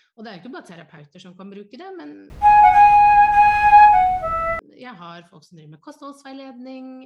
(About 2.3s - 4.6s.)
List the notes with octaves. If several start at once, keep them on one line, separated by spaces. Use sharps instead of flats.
G#5
F#5
G#5
G#5
F#5
E5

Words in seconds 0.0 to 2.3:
Og det er jo ikke bare terapeuter som kan bruke det, men